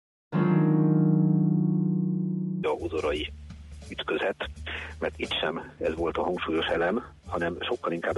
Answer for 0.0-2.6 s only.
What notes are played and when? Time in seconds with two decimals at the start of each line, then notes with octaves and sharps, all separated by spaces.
0.32 D#3 F#3 G#3 C4 D4 F4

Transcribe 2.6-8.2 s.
a ozorai ütközet, mert itt sem ez volt a hangsúlyos elem, hanem sokkal inkább